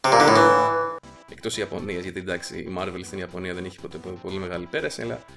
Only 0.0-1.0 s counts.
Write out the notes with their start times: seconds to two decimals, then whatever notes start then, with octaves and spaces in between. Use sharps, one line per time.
0.04 C3
0.12 A#2
0.20 D3
0.28 A2
0.36 E3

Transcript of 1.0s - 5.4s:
εκτός Ιαπωνία, γιατί εντάξει η Marvel στην Ιαπωνία δεν είχε ποτέ πολύ μεγάλη πέραση, αλλά